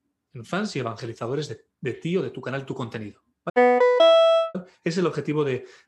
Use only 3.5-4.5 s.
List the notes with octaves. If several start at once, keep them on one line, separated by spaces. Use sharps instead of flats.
B3
B4
E5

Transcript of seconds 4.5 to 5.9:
Es el objetivo de,